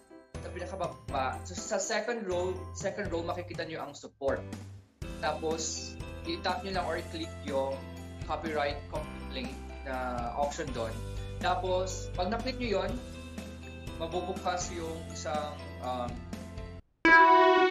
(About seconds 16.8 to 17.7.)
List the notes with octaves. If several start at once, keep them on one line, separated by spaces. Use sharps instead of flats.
E4 F#4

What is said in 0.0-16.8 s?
sa pinakababa. So, sa second row, second row makikita nyo ang support. Tapos, i-tap nyo lang or i-click yung copyright complaint na option doon. Tapos, pag na-click nyo yun, mabubukas yung isang um,